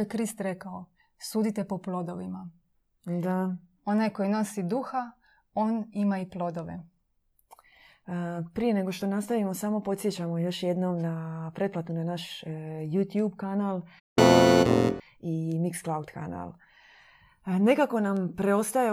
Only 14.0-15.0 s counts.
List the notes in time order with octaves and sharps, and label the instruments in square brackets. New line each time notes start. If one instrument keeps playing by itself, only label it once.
[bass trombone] F2 [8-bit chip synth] B2 A3 F#6
[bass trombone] F1 [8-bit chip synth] A#2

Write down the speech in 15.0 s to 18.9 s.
i Mixcloud kanal. E, nekako nam preostaje